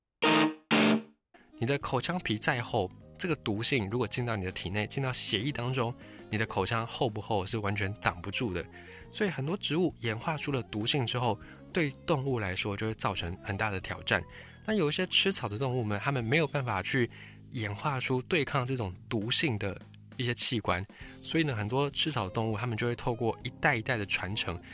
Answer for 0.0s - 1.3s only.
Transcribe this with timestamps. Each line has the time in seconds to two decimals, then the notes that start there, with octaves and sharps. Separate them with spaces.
0.24 A3 D#4 A#4
0.72 A3 D4 G4 A#4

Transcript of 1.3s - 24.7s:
你的口腔皮再厚，这个毒性如果进到你的体内，进到血液当中，你的口腔厚不厚是完全挡不住的。所以很多植物演化出了毒性之后，对动物来说就会造成很大的挑战。那有一些吃草的动物们，它们没有办法去演化出对抗这种毒性的。一些器官，所以呢，很多吃草的动物，它们就会透过一代一代的传承，